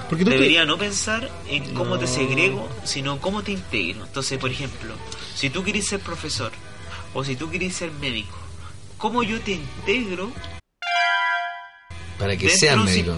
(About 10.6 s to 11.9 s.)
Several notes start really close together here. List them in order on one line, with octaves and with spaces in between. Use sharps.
F5 G5 G#6 B5 G6